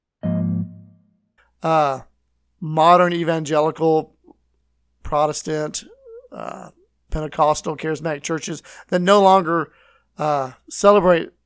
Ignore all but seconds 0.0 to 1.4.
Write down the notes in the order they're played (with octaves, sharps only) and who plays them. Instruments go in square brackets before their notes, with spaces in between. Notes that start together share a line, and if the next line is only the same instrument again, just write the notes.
[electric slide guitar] G#2 F3 A#3 D#5